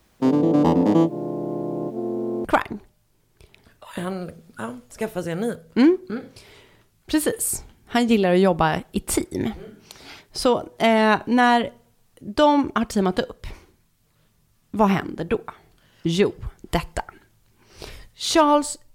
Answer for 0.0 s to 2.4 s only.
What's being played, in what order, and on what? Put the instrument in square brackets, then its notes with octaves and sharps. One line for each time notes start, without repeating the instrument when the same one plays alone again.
[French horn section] A2 F3 B3 D4 A4 [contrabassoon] C3
[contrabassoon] D3
E3
D3
E2
F2
G#2
E3
[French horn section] C3 E3 G#3 D4 F4
B2 A3 C4 F4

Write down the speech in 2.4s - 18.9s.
crime. Han ja, skaffar sig en ny. Precis. Han gillar att jobba i team. Så eh, när de har teamat upp, vad händer då? Jo, detta. Charles